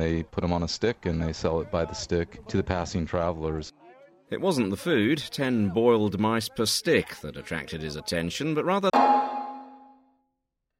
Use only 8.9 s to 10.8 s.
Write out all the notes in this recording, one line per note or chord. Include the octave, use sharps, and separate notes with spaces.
C4 F4 G#5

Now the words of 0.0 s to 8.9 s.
they put them on a stick and they sell it by the stick to the passing travelers. It wasn't the food, ten boiled mice per stick, that attracted his attention, but rather